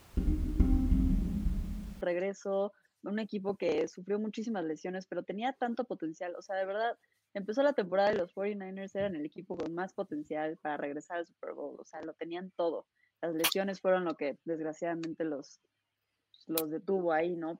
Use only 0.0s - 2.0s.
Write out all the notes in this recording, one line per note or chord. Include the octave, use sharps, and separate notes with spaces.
C4
D#4
C4
G#3
A#3
G#3
F3
G#3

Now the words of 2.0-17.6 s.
regreso, un equipo que sufrió muchísimas lesiones, pero tenía tanto potencial, o sea, de verdad, empezó la temporada de los 49ers, eran el equipo con más potencial para regresar al Super Bowl, o sea, lo tenían todo. Las lesiones fueron lo que desgraciadamente los, los detuvo ahí, ¿no?